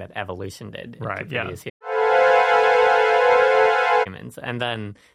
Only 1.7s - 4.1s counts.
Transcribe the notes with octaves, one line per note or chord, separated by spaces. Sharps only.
A4 B4 C5 F5 F#5 G#5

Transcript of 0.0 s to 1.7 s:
that evolution did right, to produce yeah.